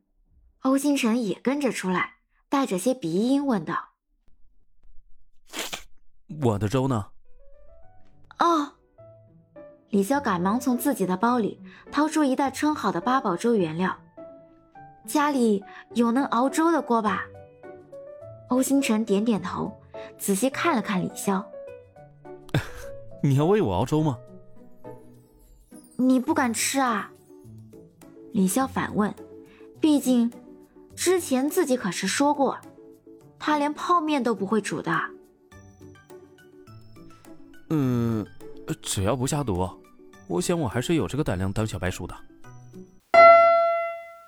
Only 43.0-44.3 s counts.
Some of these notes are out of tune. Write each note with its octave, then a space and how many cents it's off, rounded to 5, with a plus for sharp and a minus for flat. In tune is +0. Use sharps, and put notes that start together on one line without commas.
E5 +40